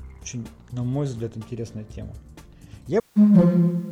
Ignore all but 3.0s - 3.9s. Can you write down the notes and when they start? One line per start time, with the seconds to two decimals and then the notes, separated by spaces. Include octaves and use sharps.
3.16 G#3
3.34 F3